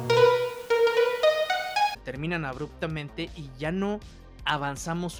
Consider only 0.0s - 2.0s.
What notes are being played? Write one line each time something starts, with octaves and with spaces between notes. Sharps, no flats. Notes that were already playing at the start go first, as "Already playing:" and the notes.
Already playing: B2 A#3
A#4
B4
A#4
A#4
B4
D#5
F#5
G#5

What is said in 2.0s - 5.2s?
terminan abruptamente y ya no avanzamos